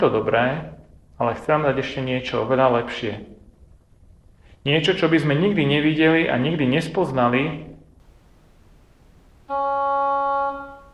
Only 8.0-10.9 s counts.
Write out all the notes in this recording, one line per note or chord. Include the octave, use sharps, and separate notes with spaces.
C#4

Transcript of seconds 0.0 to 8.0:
to dobré, ale chcem dať ešte niečo oveľa lepšie. Niečo, čo by sme nikdy nevideli a nikdy nespoznali,